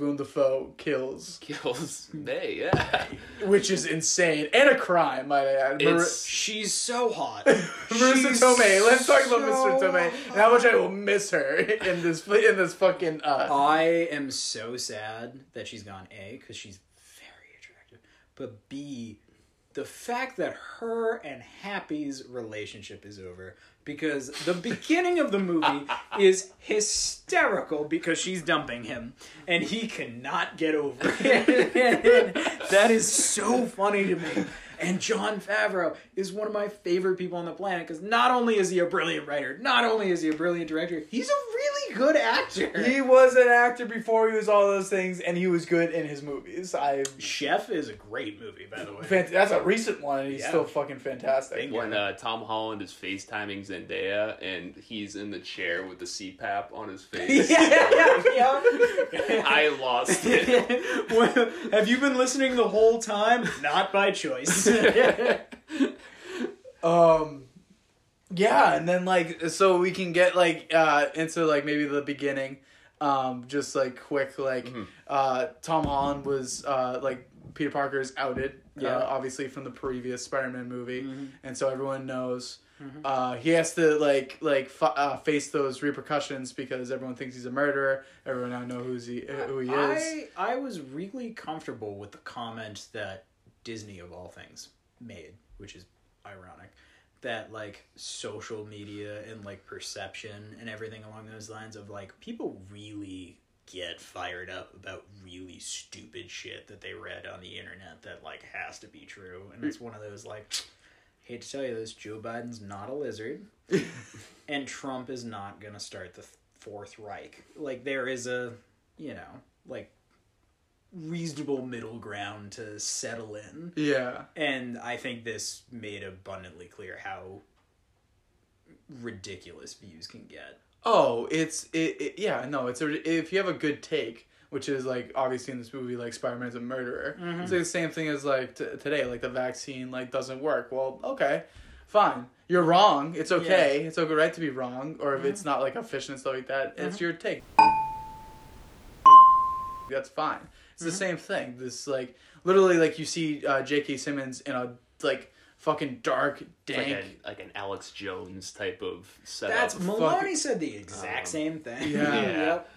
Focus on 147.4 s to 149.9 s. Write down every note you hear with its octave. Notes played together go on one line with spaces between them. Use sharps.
A5
C6